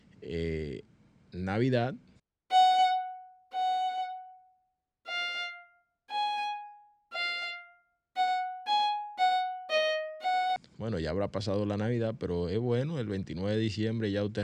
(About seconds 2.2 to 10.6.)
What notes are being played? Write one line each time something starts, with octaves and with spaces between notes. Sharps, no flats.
F#5
F#5
F5
G#5
F5
F#5
G#5
F#5
D#5
F#5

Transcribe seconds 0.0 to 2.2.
eh, Navidad.